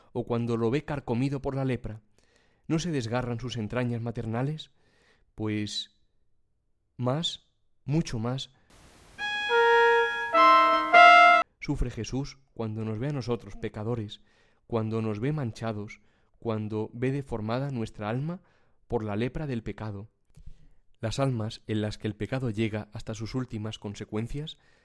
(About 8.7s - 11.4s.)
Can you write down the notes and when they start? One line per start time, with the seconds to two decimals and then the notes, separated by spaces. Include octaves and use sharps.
9.20 G#5
9.50 A#4
10.34 D#4 E5 C6
10.93 E5 F5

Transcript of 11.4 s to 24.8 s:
sufre Jesús cuando nos ve a nosotros pecadores, cuando nos ve manchados, cuando ve deformada nuestra alma por la lepra del pecado. Las almas en las que el pecado llega hasta sus últimas consecuencias,